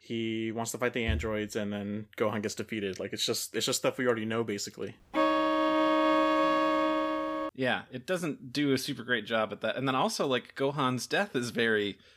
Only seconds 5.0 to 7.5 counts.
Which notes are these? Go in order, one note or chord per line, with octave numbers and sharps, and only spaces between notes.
D#4 C#5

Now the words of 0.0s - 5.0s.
He wants to fight the androids, and then Gohan gets defeated. Like it's just it's just stuff we already know, basically.